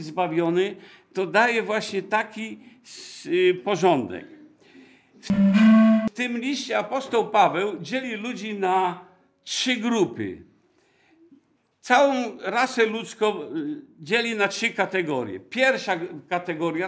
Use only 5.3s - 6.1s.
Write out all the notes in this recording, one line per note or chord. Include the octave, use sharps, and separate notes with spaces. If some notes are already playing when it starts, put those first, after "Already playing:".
Already playing: G3
A3